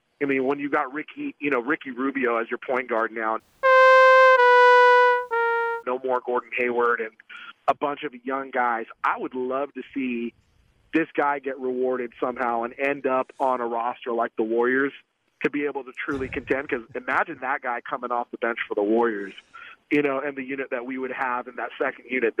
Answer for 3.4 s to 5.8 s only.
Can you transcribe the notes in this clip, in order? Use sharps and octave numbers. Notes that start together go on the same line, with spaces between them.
C5
B4
A#4